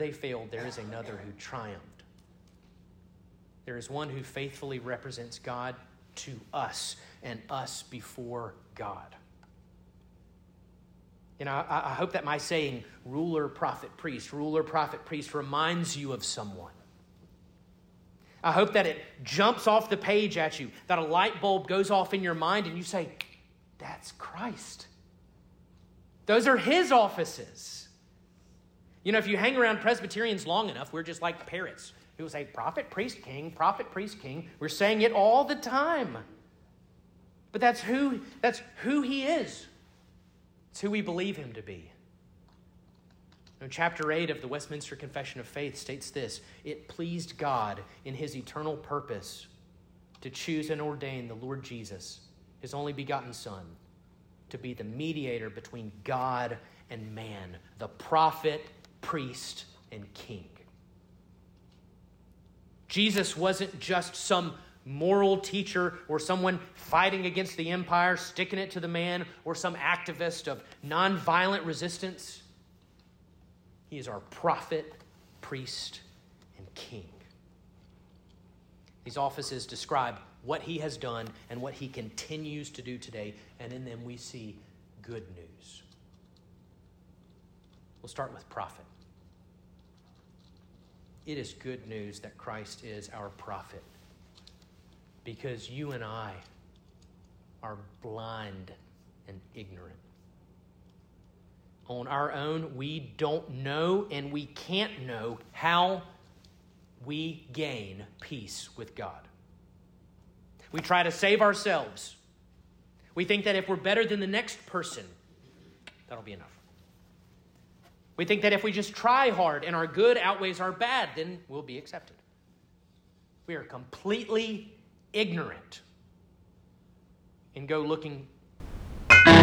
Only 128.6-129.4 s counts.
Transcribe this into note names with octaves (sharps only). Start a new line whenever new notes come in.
F#6 C7 D#7
G2 E3 E4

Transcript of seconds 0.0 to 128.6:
they failed, there is another who triumphed. There is one who faithfully represents God to us and us before God. You know, I, I hope that my saying, ruler, prophet, priest, ruler, prophet, priest, reminds you of someone. I hope that it jumps off the page at you, that a light bulb goes off in your mind and you say, That's Christ. Those are his offices. You know, if you hang around Presbyterians long enough, we're just like parrots. People say, prophet, priest, king, prophet, priest, king. We're saying it all the time. But that's who, that's who he is. It's who we believe him to be. Now, chapter 8 of the Westminster Confession of Faith states this It pleased God in his eternal purpose to choose and ordain the Lord Jesus, his only begotten Son, to be the mediator between God and man, the prophet, priest, and king. Jesus wasn't just some moral teacher or someone fighting against the empire, sticking it to the man, or some activist of nonviolent resistance. He is our prophet, priest, and king. These offices describe what he has done and what he continues to do today, and in them we see good news. We'll start with prophet. It is good news that Christ is our prophet because you and I are blind and ignorant. On our own, we don't know and we can't know how we gain peace with God. We try to save ourselves. We think that if we're better than the next person, that'll be enough. We think that if we just try hard and our good outweighs our bad, then we'll be accepted. We are completely ignorant and go looking